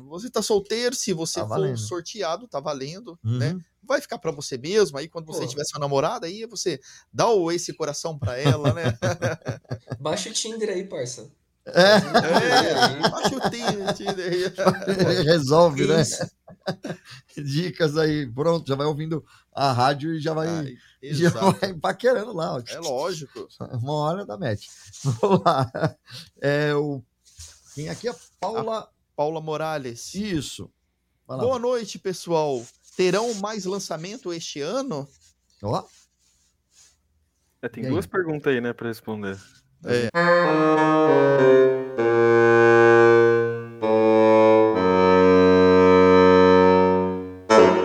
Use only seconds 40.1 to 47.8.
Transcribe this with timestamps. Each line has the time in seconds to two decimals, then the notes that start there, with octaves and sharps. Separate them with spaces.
40.15 F3
40.46 D#3
40.76 D#3
41.07 C#3
41.38 C3
41.98 A#2
43.82 A2
44.75 F#2
47.50 A2
47.59 F#2